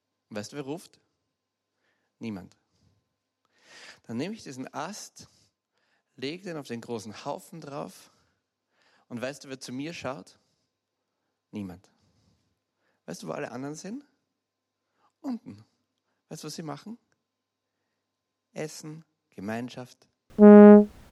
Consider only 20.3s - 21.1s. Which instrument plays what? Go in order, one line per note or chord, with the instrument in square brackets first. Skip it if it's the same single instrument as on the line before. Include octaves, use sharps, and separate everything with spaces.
[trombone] G#3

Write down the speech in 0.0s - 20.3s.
Und weißt du, wer ruft? Niemand. Dann nehme ich diesen Ast, lege den auf den großen Haufen drauf und weißt du, wer zu mir schaut? Niemand. Weißt du, wo alle anderen sind? Unten. Weißt du, was sie machen? Essen, Gemeinschaft,